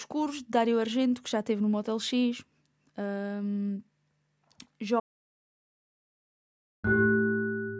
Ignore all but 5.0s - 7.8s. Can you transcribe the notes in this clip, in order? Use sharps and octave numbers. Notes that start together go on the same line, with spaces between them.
A2 G4 F#6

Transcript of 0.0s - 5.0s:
escuros, de Dario Argento, que já teve no Motel X. Um, já